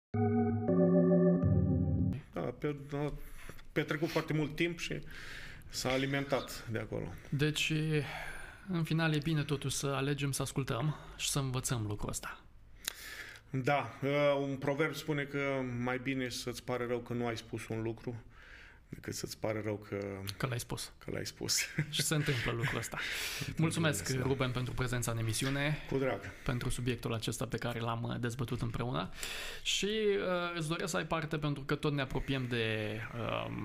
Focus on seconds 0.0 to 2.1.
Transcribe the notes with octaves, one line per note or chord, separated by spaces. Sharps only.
G#2 A#3 G#4 F#5
F3 C4 F#4 D5
F2 G#2 D3 F#3 C4